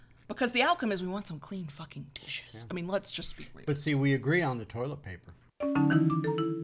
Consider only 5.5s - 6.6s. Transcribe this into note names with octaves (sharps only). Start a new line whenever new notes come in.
C#4 D5
D3 F#3 C#4 D#4 A5
D#3 E3 D#4 E4
D6
A4 A#5
E4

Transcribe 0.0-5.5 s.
because the outcome is we want some clean fucking dishes. Yeah. I mean, let's just be real. But see, we agree on the toilet paper.